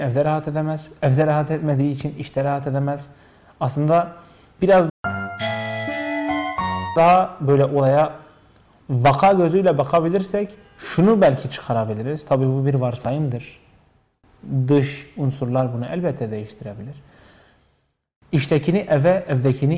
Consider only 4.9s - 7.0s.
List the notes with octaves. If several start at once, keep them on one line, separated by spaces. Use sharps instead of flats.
G2 F5 F6
A2 E5 G#5
D4
F#5 C6
F#2 A#5 C#6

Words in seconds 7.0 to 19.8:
daha böyle olaya vaka gözüyle bakabilirsek şunu belki çıkarabiliriz. Tabii bu bir varsayımdır. Dış unsurlar bunu elbette değiştirebilir. İştekini eve, evdekini